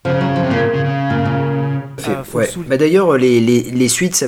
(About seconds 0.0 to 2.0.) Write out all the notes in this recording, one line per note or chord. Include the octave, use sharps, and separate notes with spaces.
C#3 F3
F#3
F3
C3
A#2 C#3
C#3
C#3
A#2
A#2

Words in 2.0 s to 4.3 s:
fait. Euh, faut ouais. sous- Bah, D'ailleurs, les, les, les suites, ça